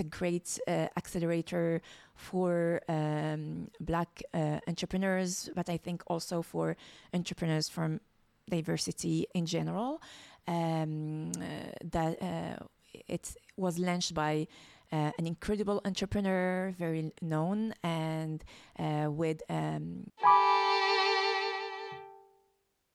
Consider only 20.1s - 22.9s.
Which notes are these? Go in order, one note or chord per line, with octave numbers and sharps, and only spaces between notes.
G4 A4 G#5 B5 D6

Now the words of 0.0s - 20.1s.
great uh, accelerator for um, Black uh, entrepreneurs, but I think also for entrepreneurs from diversity in general. Um, uh, that uh, it was launched by uh, an incredible entrepreneur, very known, and uh, with um,